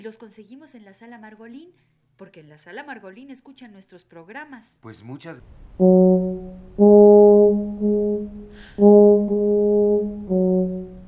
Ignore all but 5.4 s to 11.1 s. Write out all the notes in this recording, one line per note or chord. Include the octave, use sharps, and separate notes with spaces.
F#3
G#3
G#3
G#3
G#3
F#3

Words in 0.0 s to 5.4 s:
los conseguimos en la sala Margolín, porque en la sala Margolín escuchan nuestros programas. Pues muchas